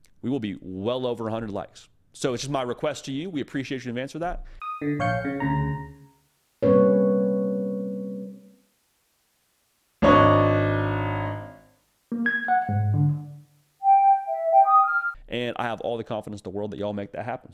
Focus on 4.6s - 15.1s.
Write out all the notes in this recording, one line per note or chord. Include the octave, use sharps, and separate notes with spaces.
D#6
D3
A#1 C#5 F5 G6 C#7
C#3
D2 C#3 A#5
G3 A#3 C4 C#4 B4 C#5
G#1 D4 C#5 D#5
A#3
G#6
F#5
G#2
D3
G5
E5
G5
D#6
F6